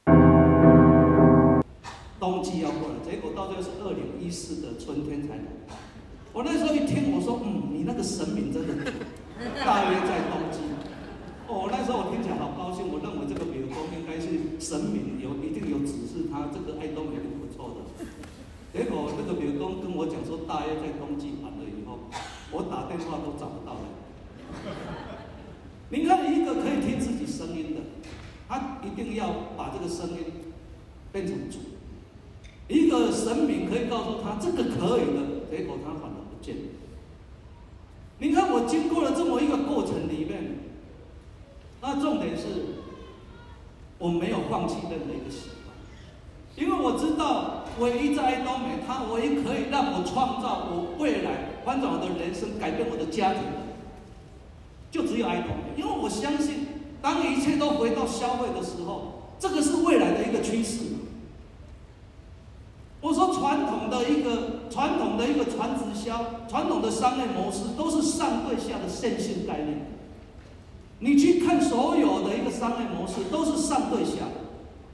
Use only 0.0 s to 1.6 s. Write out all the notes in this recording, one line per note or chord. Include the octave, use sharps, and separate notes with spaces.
E2 C3 D#3
E2 C3 D#3
E2 C3 D#3